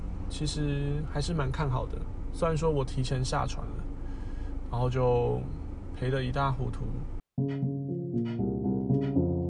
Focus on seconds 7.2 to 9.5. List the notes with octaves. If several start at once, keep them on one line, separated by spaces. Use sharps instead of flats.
C#3
C#3
F3
A#2
C2
C2
C#3
F2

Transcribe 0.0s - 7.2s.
其实还是蛮看好的。虽然说我提前下船了，然后就赔得一塌糊涂，